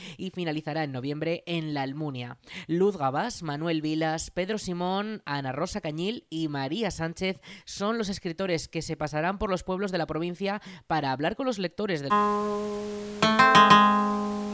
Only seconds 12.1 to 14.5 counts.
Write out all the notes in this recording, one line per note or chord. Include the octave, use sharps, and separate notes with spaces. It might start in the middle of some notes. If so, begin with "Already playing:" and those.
Already playing: G#3
A3
C4
G#3
G#3